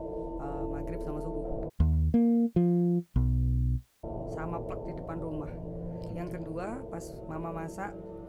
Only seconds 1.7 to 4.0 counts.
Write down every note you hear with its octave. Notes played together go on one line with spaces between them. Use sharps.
D#2
A#3
F3
B1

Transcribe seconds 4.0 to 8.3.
sama plek di depan rumah yang kedua pas mama masak